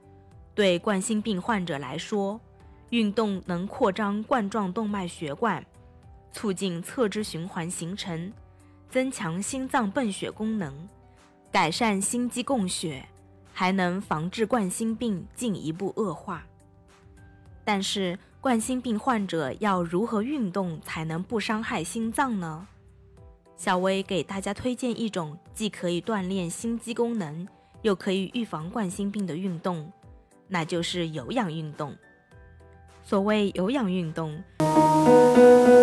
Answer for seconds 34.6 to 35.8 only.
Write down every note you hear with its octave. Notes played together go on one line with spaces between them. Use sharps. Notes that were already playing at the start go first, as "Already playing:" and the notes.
Already playing: D#3 D#4
D#4
B3
B3
B3